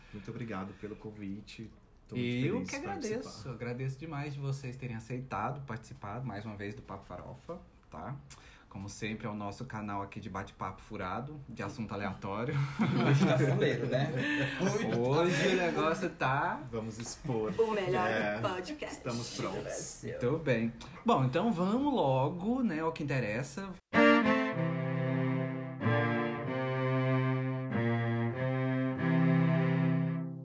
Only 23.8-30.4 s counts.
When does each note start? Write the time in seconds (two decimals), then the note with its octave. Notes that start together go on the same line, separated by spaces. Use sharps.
23.93 A#3 D4
24.25 A3 C4
24.56 C3 E3
25.82 A#2 D3
26.46 C3
27.72 A#2
28.35 C3
28.98 C3 E3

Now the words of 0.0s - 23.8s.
Muito obrigado pelo convite. Tô eu que agradeço. Agradeço demais de vocês terem aceitado participar mais uma vez do Papo Farofa, tá? Como sempre, é o nosso canal aqui de bate-papo furado, de assunto aleatório. Hoje tá fuleiro, né? Hoje o negócio tá. Vamos expor. O melhor é, podcast. Estamos prontos. Muito bem. Bom, então vamos logo, né, ao que interessa.